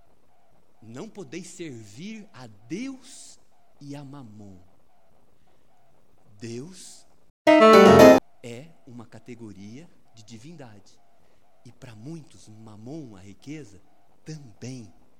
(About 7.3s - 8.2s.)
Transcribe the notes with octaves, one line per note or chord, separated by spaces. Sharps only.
D#4 E5
A3
G3 F#4
F#2 C#3 A#4
C4 E4 G#4 A4 D#5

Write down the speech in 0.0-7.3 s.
não podeis servir a Deus e a Mamon. Deus